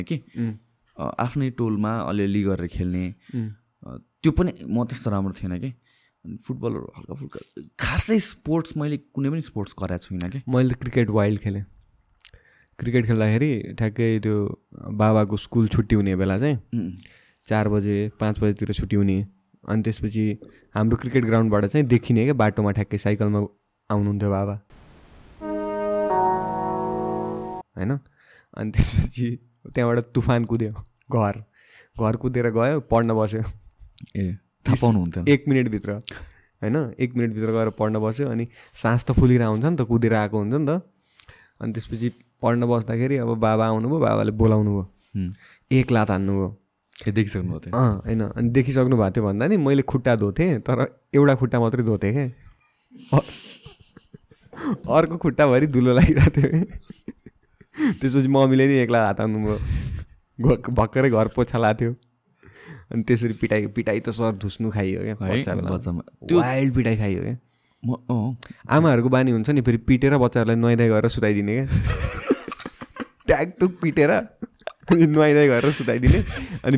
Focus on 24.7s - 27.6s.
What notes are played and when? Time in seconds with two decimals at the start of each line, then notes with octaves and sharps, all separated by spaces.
25.40 G#3 D#4
26.10 A2 E3 F#3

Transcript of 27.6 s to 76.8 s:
होइन? अनि त्यसपछि त्यहाँबाट तुफान कुद्यो घर। घर कुदेर गयो पढ्न बस्यो। ए थाहा पाउनुहुन्थ्यो एक मिनटभित्र होइन? एक मिनटभित्र गएर पढ्न बस्यो अनि सास त फुलिरहेको हुन्छ नि त कुदेर आएको हुन्छ नि त। अनि त्यसपछि पढ्न बस्दाखेरि अब बाबा आउनुभयो बाबाले बोलाउनु भयो एक लात हान्नु भयो ए देखिसक्नु भएको थियो। अँ होइन। अनि देखिसक्नु भएको थियो भन्दा नि मैले खुट्टा धोथेँ तर एउटा खुट्टा मात्रै धोथेँ क्या अर्को खुट्टाभरि धुलो लागिरहेको थियो त्यसपछि मम्मीले नि एक्ला हात हान्नुभयो भर्खरै घर पोछा लाथ्यो। अनि त्यसरी पिटाइ पिटाइ त सर धुस्नु खाइयो क्या है वाइल्ड पिटाइ खाइयो क्या म आमाहरूको बानी हुन्छ नि फेरि पिटेर बच्चाहरूलाई नुहाइँदै गएर सुताइदिने क्या ट्याकटुक पिटेर अनि नुहाइँदै गएर सुताइदिने अनि